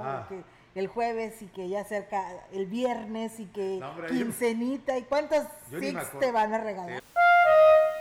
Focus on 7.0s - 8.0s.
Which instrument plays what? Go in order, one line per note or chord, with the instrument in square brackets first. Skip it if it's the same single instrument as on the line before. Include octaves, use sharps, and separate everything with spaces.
[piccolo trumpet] F5
D#5